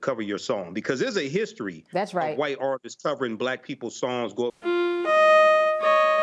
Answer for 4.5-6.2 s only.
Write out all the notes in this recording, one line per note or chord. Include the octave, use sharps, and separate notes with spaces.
F4
D#5
C#5 D#5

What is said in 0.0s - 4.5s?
cover your song because there's a history. That's right. Of white artists covering black people's songs. Go.